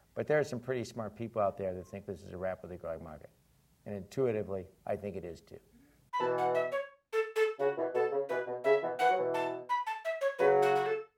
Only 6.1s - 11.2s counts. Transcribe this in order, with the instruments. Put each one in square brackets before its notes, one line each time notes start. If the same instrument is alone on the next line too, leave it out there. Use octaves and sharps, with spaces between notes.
[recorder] B5
[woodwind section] B2 E3 [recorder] A5
[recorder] F#5
E5
C#5
A4
A4
[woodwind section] C#3 [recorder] F#4
[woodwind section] B2 E3
[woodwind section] B2 [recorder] A4
[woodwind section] C#3
[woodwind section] B2 E3 [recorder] B4
[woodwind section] B2
[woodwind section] C#3 [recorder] E5
[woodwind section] B2 E3
[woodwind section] E3 [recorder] F#5
[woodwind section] F#3
B2 E3
[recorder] A5
B5
A5
E5
C#5
[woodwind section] C#3 F#3 [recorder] B4
[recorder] F#4
F#4
A4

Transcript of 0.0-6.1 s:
But there are some pretty smart people out there that think this is a rapidly growing market. And intuitively, I think it is too.